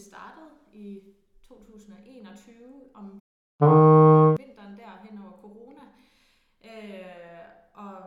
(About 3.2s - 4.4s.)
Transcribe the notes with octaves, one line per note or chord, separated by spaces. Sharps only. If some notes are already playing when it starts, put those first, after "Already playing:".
D3
D#3